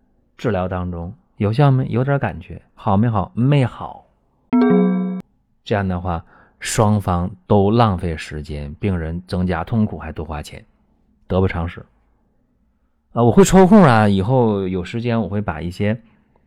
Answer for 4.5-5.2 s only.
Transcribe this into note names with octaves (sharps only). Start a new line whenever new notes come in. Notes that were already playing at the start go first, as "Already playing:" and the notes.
B3
G#4
F#3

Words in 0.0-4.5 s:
治疗当中有效没？有点感觉，好没好？没好。